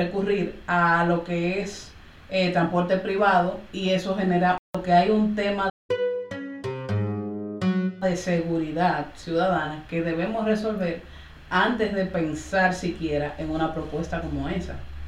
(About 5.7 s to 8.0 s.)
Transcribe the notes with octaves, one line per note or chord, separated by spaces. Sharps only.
B4
C#4
C3
G#2
F#3